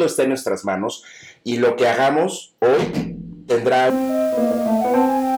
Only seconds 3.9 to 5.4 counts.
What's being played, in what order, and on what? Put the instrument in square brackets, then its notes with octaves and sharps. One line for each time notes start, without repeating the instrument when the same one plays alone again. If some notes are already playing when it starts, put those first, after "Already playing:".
Already playing: [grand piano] C4
[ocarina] D#5
[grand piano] B3
A#3
[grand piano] A#3 [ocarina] D#5
[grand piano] A3 [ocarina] E5
[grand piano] B3 [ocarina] F#5
[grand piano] C4 [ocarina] A5
[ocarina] G#5
G5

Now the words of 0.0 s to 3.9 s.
está en nuestras manos y lo que hagamos hoy tendrá